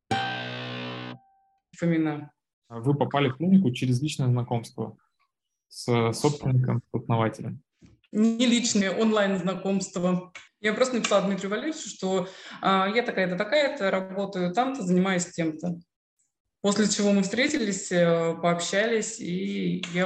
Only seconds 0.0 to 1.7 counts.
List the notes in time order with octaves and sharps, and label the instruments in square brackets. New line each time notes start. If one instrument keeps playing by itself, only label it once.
[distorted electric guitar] B1 [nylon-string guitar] G5